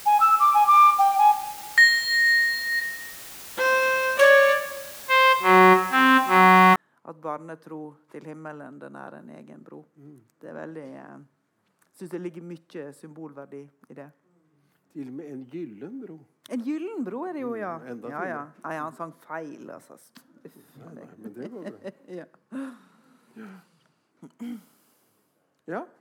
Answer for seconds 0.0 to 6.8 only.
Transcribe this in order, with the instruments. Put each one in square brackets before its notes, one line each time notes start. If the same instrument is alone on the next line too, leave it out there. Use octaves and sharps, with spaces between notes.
[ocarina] G#5
E6
D6
G#5
D6
G5
G#5
[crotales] A#6
[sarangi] C5
[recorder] C#5 [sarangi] D5
[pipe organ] C5
F#3
C4
F#3